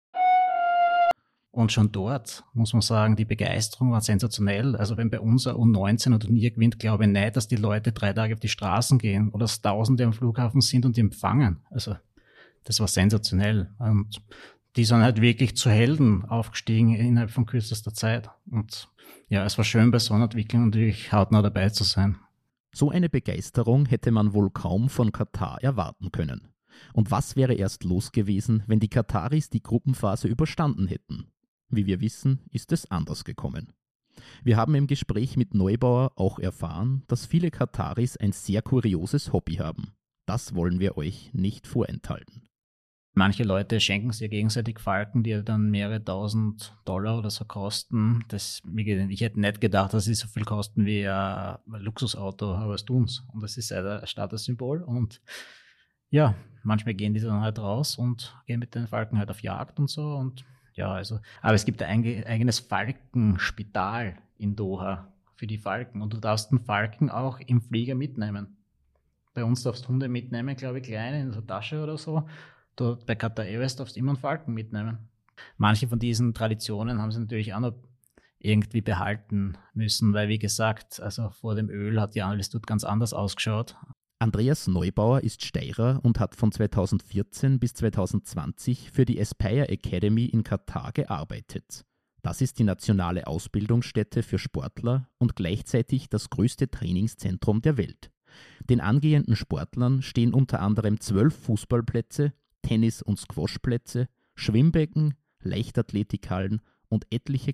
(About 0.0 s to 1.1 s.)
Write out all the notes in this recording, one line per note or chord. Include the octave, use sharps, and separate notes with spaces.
F#5
F5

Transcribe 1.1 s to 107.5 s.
Und schon dort muss man sagen, die Begeisterung war sensationell. Also wenn bei uns ein U19 ein Turnier gewinnt, glaube ich nicht, dass die Leute drei Tage auf die Straßen gehen oder dass Tausende am Flughafen sind und die empfangen. Also das war sensationell. Und die sind halt wirklich zu Helden aufgestiegen innerhalb von kürzester Zeit. Und ja, es war schön bei so einer Entwicklung natürlich hautnah dabei zu sein. So eine Begeisterung hätte man wohl kaum von Katar erwarten können. Und was wäre erst los gewesen, wenn die Kataris die Gruppenphase überstanden hätten? Wie wir wissen, ist es anders gekommen. Wir haben im Gespräch mit Neubauer auch erfahren, dass viele Kataris ein sehr kurioses Hobby haben. Das wollen wir euch nicht vorenthalten. Manche Leute schenken sich gegenseitig Falken, die dann mehrere tausend Dollar oder so kosten. Das, ich hätte nicht gedacht, dass sie so viel kosten wie ein Luxusauto, aber es tun's. Und das ist ein Statussymbol. Und ja, manchmal gehen die dann halt raus und gehen mit den Falken halt auf Jagd und so und ja, also, aber es gibt ein eigenes Falkenspital in Doha für die Falken und du darfst den Falken auch im Flieger mitnehmen. Bei uns darfst du Hunde mitnehmen, glaube ich, kleine in der Tasche oder so. Dort bei Qatar Airways darfst du immer einen Falken mitnehmen. Manche von diesen Traditionen haben sie natürlich auch noch irgendwie behalten müssen, weil wie gesagt, also vor dem Öl hat ja alles dort ganz anders ausgeschaut. Andreas Neubauer ist Steirer und hat von 2014 bis 2020 für die Aspire Academy in Katar gearbeitet. Das ist die nationale Ausbildungsstätte für Sportler und gleichzeitig das größte Trainingszentrum der Welt. Den angehenden Sportlern stehen unter anderem zwölf Fußballplätze, Tennis- und Squashplätze, Schwimmbecken, Leichtathletikhallen und etliche